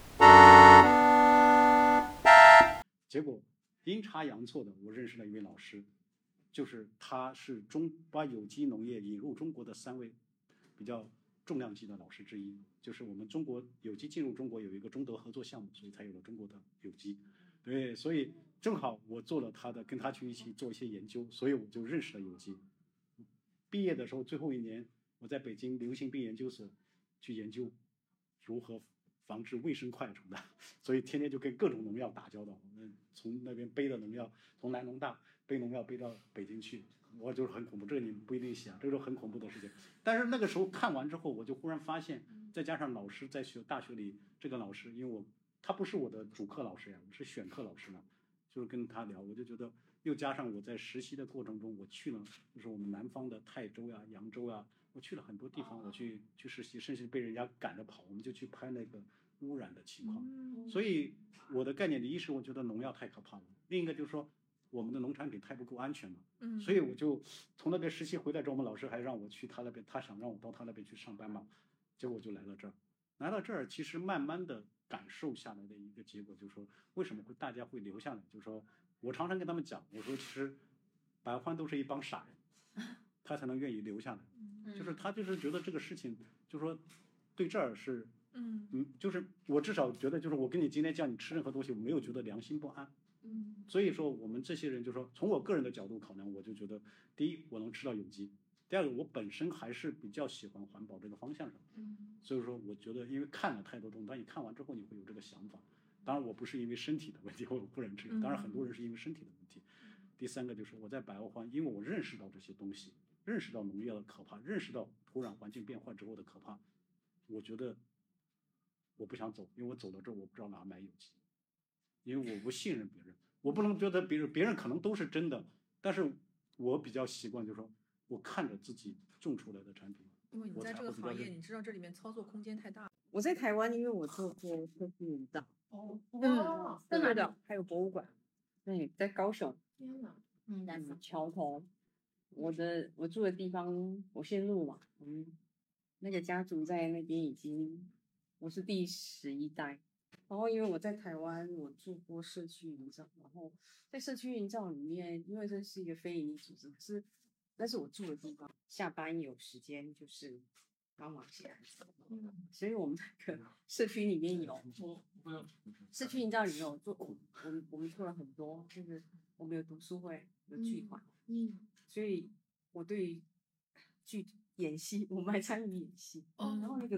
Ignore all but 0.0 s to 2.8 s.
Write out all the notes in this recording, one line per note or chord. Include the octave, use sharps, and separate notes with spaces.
F#2 D4 F#4 A4 A#5
B3 D4
E5 F5 G5 A5 A#5